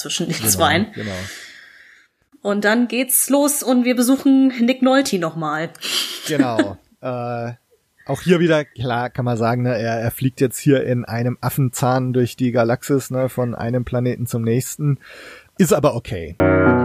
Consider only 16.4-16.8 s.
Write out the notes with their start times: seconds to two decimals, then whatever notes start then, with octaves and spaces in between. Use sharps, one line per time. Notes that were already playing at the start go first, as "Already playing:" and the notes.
Already playing: F#2 D#3 F#3
16.66 B2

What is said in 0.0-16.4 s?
zwischen den Zweien. Genau. Und dann geht's los und wir besuchen Nick Nolte nochmal. Genau. Äh, auch hier wieder, klar kann man sagen, ne, er, er fliegt jetzt hier in einem Affenzahn durch die Galaxis, ne, von einem Planeten zum nächsten. Ist aber okay.